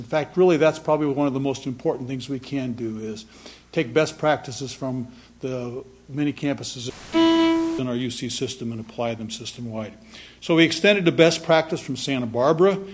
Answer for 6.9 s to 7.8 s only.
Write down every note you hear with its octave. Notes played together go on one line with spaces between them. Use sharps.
E4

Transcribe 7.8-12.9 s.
in our UC system and apply them system wide. So we extended the best practice from Santa Barbara